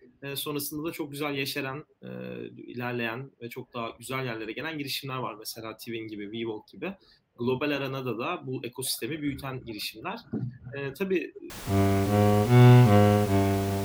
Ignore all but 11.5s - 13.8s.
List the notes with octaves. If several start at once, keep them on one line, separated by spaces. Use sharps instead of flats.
G2
G#2
B2
G#2
G2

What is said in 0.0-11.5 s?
E, sonrasında da çok güzel yeşeren, e, ilerleyen ve çok daha güzel yerlere gelen girişimler var. Mesela Twin gibi, VVolk gibi. Global arenada da bu ekosistemi büyüten girişimler. E, tabii